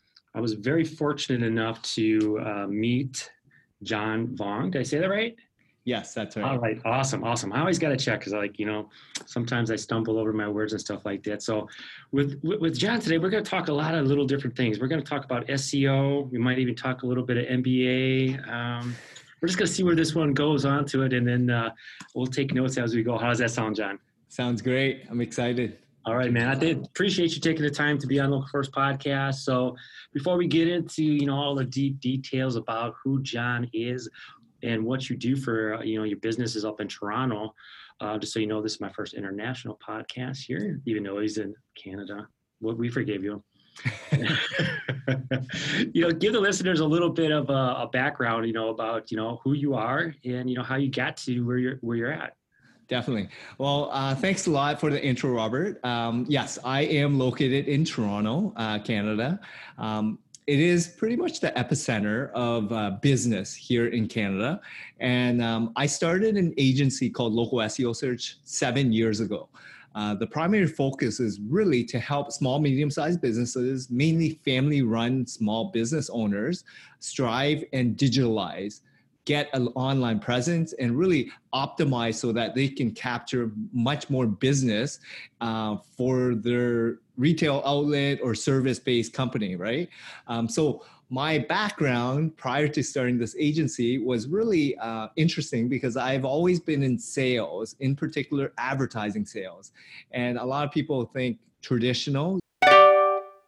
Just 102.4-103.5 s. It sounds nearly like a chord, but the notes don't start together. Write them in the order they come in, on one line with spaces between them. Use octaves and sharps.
F#5 D5 G4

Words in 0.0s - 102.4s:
I was very fortunate enough to uh, meet John Vuong. Did I say that right? Yes, that's right. All right, awesome, awesome. I always got to check because, like, you know, sometimes I stumble over my words and stuff like that. So, with with John today, we're going to talk a lot of little different things. We're going to talk about SEO. We might even talk a little bit of MBA. Um, we're just going to see where this one goes onto it, and then uh, we'll take notes as we go. How does that sound, John? Sounds great. I'm excited. All right, man. I did appreciate you taking the time to be on the first podcast. So, before we get into you know all the deep details about who John is, and what you do for uh, you know your business is up in Toronto. Uh, just so you know, this is my first international podcast here, even though he's in Canada. What we forgave you. you know, give the listeners a little bit of a, a, background, you know, about you know who you are and you know how you got to where you're where you're at. Definitely. Well, uh, thanks a lot for the intro, Robert. Um, yes, I am located in Toronto, uh, Canada. Um, it is pretty much the epicenter of uh, business here in Canada. And um, I started an agency called Local SEO Search seven years ago. Uh, the primary focus is really to help small, medium sized businesses, mainly family run small business owners, strive and digitalize get an online presence and really optimize so that they can capture much more business uh, for their retail outlet or service based company, right? Um, so my background prior to starting this agency was really uh, interesting because I've always been in sales, in particular advertising sales. And a lot of people think traditional.